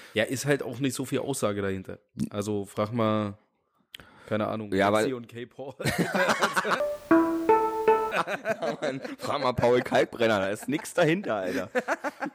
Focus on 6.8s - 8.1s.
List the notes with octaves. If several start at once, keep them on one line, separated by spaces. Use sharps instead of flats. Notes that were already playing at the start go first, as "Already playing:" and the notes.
Already playing: D5
E4
A4
A4